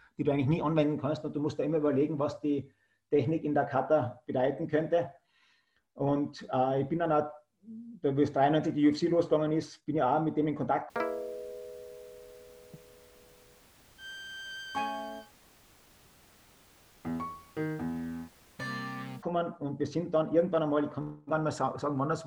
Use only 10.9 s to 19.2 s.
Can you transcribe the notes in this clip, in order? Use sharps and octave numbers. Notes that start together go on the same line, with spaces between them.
A#3 E4 G#4 B4 D#5
G6
A3 C#4 G#5 C#6
E2
C#6
D#3
E2
C3 G3 A#3 D5